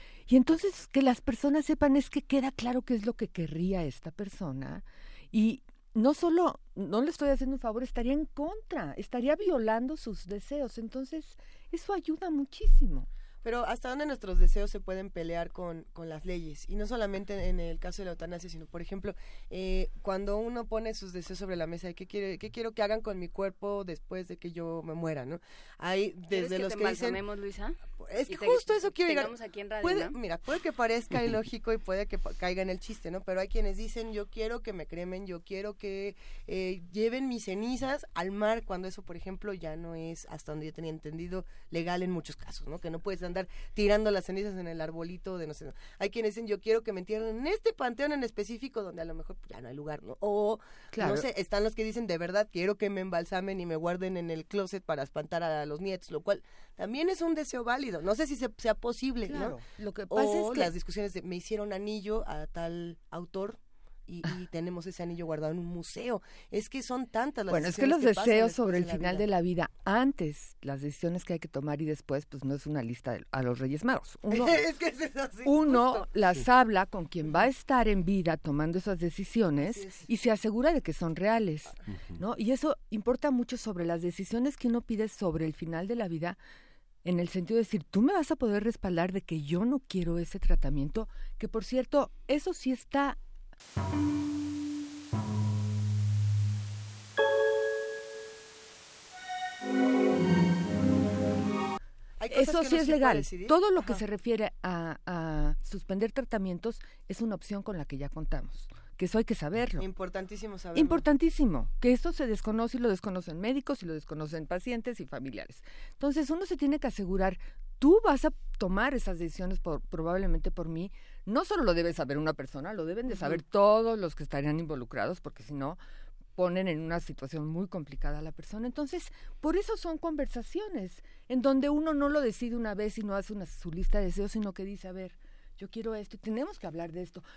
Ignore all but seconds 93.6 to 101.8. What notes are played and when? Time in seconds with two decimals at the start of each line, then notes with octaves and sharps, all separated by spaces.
93.76 F#2
93.93 D4
95.13 G#2
97.17 A4 C#5 G#6
99.09 F#5 A#6
99.58 G#3 C4 F#4 B4 F#5
100.08 E2 G2 F3 A#5 G6 C#7
100.57 E2 G2 G#3 C4
101.39 G4 A#5 C#6 D#6